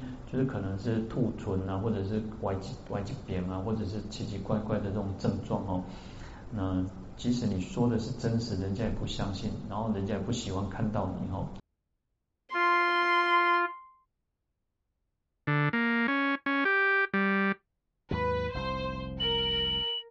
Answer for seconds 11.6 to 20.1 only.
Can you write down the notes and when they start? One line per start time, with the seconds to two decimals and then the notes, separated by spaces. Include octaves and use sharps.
12.53 F4 C6
15.47 D3
15.73 A#3
16.08 C#4
16.46 C#4
16.65 G4
17.14 G3
18.11 D#2 G#2 F#3 B4
18.54 F1 C2 C5
19.20 A#4 F#7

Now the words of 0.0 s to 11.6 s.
就是可能是兔唇啊，或者是歪几歪几边啊，或者是奇奇怪怪的这种症状哦。那即使你说的是真实，人家也不相信，然后人家也不喜欢看到你哦。